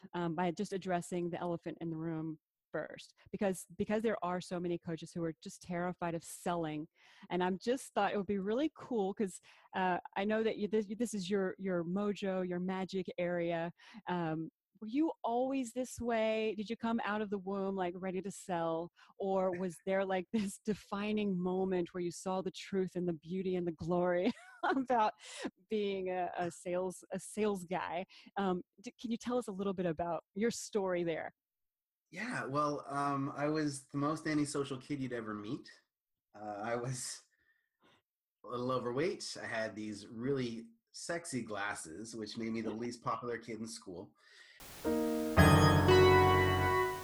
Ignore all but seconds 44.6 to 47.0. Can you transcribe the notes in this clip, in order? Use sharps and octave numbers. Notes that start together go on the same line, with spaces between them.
A#3 D#4
F#1 F#2 D3 D#3 D#5 G#6
F#4 B5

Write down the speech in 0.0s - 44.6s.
um, by just addressing the elephant in the room first because because there are so many coaches who are just terrified of selling and i'm just thought it would be really cool because uh, i know that you, this, this is your your mojo your magic area um, were you always this way? Did you come out of the womb like ready to sell or was there like this defining moment where you saw the truth and the beauty and the glory about being a, a, sales a sales guy. Um, can you tell us a little bit about your story there? Yeah well um, i was the most antisocial kid you'd ever meet. Uh, i was a little overweight. I had these really sexy glasses which made me the least popular kid in school.